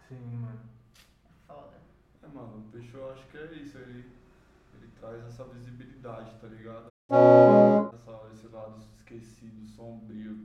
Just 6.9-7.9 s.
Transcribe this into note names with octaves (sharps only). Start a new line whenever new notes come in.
B2 C#4
G#3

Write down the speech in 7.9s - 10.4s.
Essa, esse lado esquecido, sombrio.